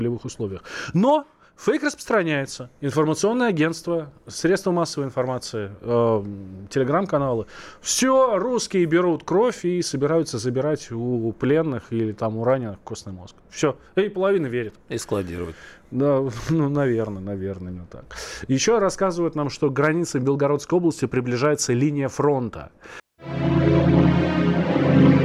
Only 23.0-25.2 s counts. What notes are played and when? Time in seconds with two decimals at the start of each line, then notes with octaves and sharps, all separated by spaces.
23.17 E2 C#3 F3 E4
23.51 E4
23.84 D#4
24.50 F#2 C#3 E3 G3 C4 D4
24.84 C#4